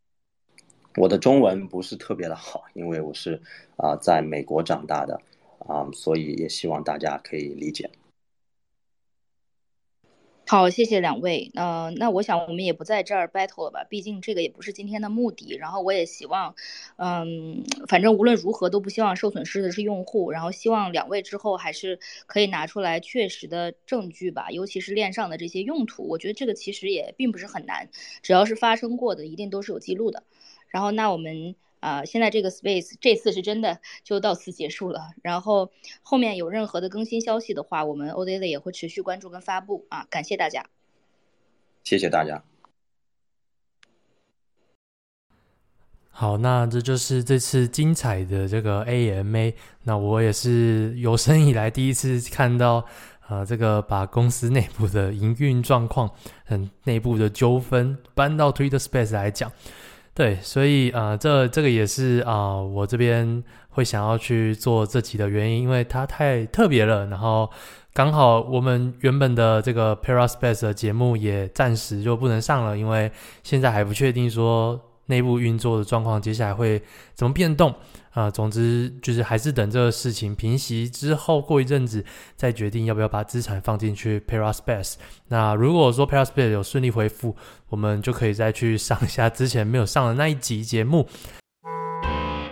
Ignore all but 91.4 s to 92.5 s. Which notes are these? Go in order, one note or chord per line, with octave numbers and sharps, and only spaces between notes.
E3 A4
D2 D4 C5 C6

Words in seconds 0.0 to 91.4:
我的中文不是特别的好，因为我是啊、在美国长大的啊、所以也希望大家可以理解。好，谢谢两位。嗯、那我想我们也不在这儿 battle 了吧，毕竟这个也不是今天的目的。然后我也希望，嗯，反正无论如何都不希望受损失的是用户。然后希望两位之后还是可以拿出来确实的证据吧，尤其是链上的这些用途，我觉得这个其实也并不是很难，只要是发生过的，一定都是有记录的。然后那我们。啊、呃，现在这个 space 这次是真的就到此结束了。然后 后面有任何的更新消息的话，我们 Odaily 也会持续关注跟发布啊。感谢大家，谢谢大家。好，那这就是这次精彩的这个 AMA。那我也是有生以来第一次看到，呃，这个把公司内部的营运状况、很内部的纠纷搬到 Twitter Space 来讲。对，所以啊，这这个也是啊、我这边会想要去做这集的原因，因为它太特别了。然后 刚好我们原本的这个 Paraspace 的节目也暂时就不能上了，因为 现在还不确定说内部运作的状况，接下来会怎么变动。啊、总之就是还是等这个事情平息之后，过一阵子 再决定要不要把资产放进去 Paraspace。那如果说 Paraspace 有顺利恢复，我们就可以再去上一下之前没有上的那一集节目。